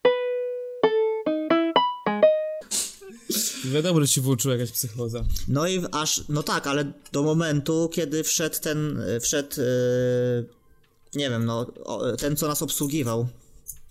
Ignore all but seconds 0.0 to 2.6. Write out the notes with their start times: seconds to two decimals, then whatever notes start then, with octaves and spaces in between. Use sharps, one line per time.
0.05 B4
0.83 A4
1.26 D#4
1.50 E4
1.76 B5
2.06 G#3
2.23 D#5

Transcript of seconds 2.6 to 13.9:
Wiadomo, że ci włączyła jakaś psychoza. No i aż, no tak, ale do momentu, kiedy wszedł ten, e, wszedł, e, nie wiem, no, o, ten co nas obsługiwał,